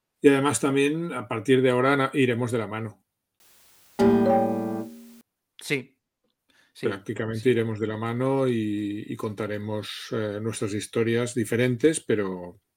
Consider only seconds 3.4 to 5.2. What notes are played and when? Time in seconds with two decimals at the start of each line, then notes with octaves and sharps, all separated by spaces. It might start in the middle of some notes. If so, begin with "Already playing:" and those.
3.99 A2 G3 A#3 G4 G#4
4.26 C#5 G5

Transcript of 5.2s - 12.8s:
Sí, Prácticamente iremos de la mano y, contaremos eh, nuestras historias diferentes, pero,